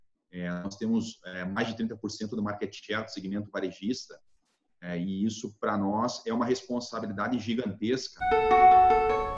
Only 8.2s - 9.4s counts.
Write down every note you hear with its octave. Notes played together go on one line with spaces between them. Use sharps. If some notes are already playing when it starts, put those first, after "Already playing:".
Already playing: F#5
A4
F#4
A4
A4
C#5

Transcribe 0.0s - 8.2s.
É, nós temos é, mais de 30% do market share do segmento varejista. É, e isso, para nós, é uma responsabilidade gigantesca.